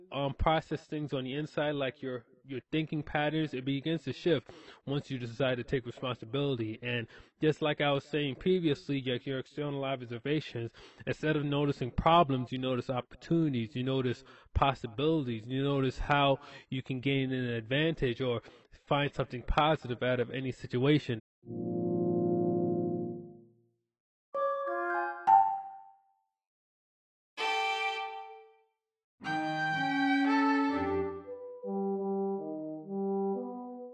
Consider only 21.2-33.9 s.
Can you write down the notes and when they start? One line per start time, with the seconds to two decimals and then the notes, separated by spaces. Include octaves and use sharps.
21.45 G#1 A#2 F3 F4
24.35 C#5 D6
24.66 F4 D6 G#6
24.90 G#5 G6
25.27 G5 A5
27.37 G4 A4
29.24 D#3 G5
29.76 C#4
30.27 A4
30.69 F2 D4 G4
31.27 B4
31.64 G3
31.97 G3
32.38 D#3
32.83 G3
33.35 B3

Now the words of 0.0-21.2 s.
um, process things on the inside, like your your thinking patterns, it begins to shift once you decide to take responsibility. And just like I was saying previously, like your external observations, instead of noticing problems, you notice opportunities, you notice possibilities, you notice how you can gain an advantage or find something positive out of any situation